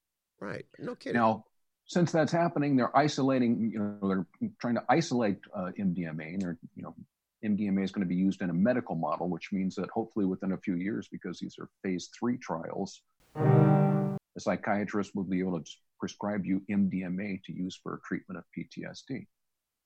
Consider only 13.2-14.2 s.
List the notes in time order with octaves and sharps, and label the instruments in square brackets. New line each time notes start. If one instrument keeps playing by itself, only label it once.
[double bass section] B2 D3 D#3 G3